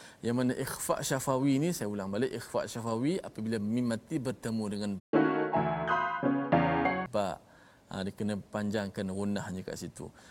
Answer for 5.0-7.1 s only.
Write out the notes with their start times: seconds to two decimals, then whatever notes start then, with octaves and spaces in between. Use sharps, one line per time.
5.13 D#3 A3 A#3 C#4 E4 F#4
5.52 D2 E3 E5 G#5 A#5
5.88 F5 B5 C6 D#6 F#6 G6
6.23 C#3 B3 C#4
6.52 E2 C#3 C#4 D5 F5
6.85 F#3 C#5 F#5 C7